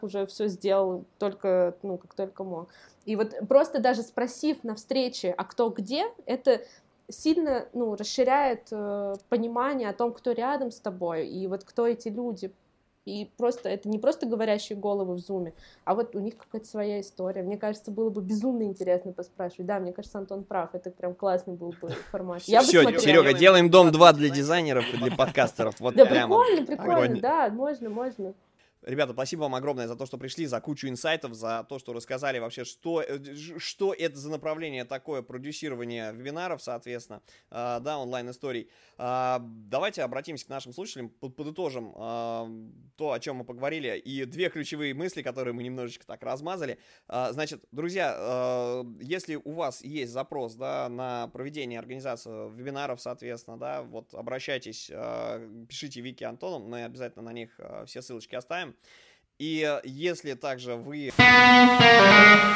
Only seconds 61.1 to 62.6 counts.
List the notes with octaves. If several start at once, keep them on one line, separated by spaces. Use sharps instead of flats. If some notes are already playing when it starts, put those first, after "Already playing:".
B3
A#3
G3
G#3